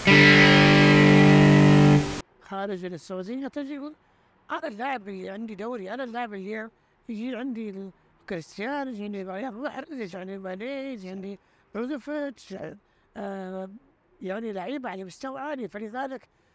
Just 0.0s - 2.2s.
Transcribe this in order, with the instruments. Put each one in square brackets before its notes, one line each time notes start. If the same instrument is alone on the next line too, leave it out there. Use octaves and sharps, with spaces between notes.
[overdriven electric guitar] D3 G3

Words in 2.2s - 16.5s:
خارج السعودية تجي يقول أنا اللاعب اللي عندي دوري أنا اللاعب اللي يجي عندي كريستيانو يجي عندي محرز يجي عندي ماني يجي عندي بروزوفيتش آه يعني لعيبة على مستوى عالي فلذلك